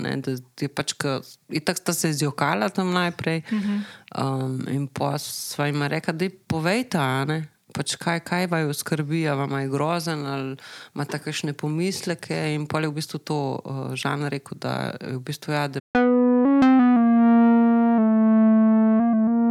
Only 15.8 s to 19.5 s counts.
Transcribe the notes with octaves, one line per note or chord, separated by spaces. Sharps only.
B3
C#4
C4
B3
A#3
A3
A#3
A3
A#3